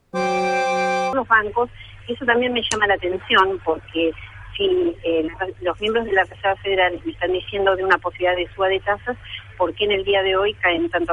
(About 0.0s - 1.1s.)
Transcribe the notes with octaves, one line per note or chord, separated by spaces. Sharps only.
F#3 C5 G5 D6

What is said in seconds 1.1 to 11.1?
los bancos. Y eso también me llama la atención porque si eh, los miembros de la Reserva Federal me están diciendo de una posibilidad de suba de tasas, ¿por qué en el día de hoy caen tanto